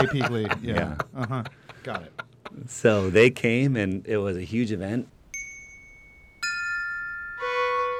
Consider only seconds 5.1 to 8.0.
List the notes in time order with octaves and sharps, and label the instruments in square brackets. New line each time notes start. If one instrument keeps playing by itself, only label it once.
[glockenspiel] C#7
F6 A6 D#7
[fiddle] B4 C#6